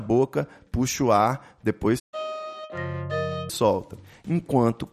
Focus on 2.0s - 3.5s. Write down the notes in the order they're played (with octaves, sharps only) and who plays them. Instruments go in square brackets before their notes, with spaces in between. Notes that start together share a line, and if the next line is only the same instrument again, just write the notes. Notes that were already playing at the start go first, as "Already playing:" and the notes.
[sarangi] D#5
[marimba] F#2 C#3 A#6 [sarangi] F3
[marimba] F3 A#4 A6 [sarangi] D#5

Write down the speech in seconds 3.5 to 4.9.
solta. Enquanto